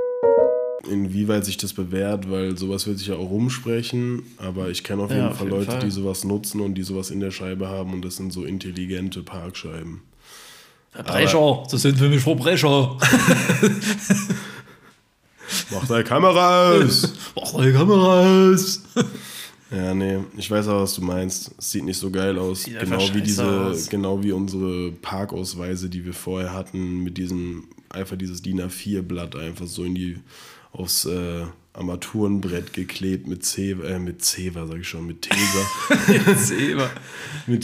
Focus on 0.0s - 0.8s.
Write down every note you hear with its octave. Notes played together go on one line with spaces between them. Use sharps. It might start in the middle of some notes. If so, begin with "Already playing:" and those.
Already playing: B4
A#4 C#5
B4 D#5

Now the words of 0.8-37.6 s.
inwieweit sich das bewährt, weil sowas wird sich ja auch rumsprechen, aber ich kenne auf Ja, jeden auf Fall jeden Leute, Fall. die sowas nutzen und die sowas in der Scheibe haben und das sind so intelligente Parkscheiben. Verbrecher, das sind für mich Verbrecher. Mach deine Kamera aus! Mach deine Kamera aus. ja, nee, ich weiß aber, was du meinst. Es sieht nicht so geil aus. Sieht Genau wie diese, aus. genau wie unsere Parkausweise, die wir vorher hatten, mit diesem, einfach dieses DIN A4-Blatt einfach so in die, aufs äh, Armaturenbrett geklebt mit Zewa, äh, mit Zewa, sag ich schon, mit Tesa. Mit